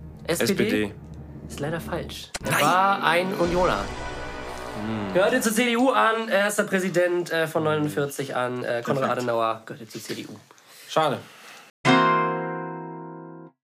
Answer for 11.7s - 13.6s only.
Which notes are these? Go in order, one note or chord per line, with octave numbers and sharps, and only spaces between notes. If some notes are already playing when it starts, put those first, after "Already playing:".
E3 A#3 C4 F#4 A#4 C5